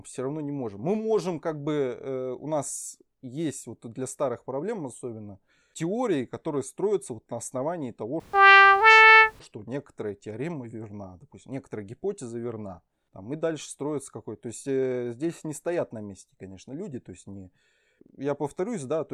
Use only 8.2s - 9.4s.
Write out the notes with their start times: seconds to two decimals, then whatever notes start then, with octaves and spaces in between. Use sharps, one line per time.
8.34 G4
8.81 A4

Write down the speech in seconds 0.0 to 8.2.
все равно не можем. Мы можем как бы, э, у нас есть вот для старых проблем особенно теории, которые строятся вот на основании того,